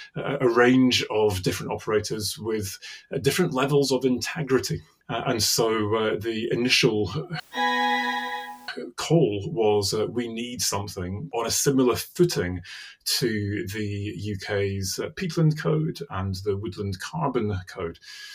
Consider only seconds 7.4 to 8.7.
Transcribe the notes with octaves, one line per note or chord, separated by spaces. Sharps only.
B3 G#5 B5 G#6 A#6 B6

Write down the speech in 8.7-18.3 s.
call was uh, we need something on a similar footing to the UK's uh, peatland code and the woodland carbon code.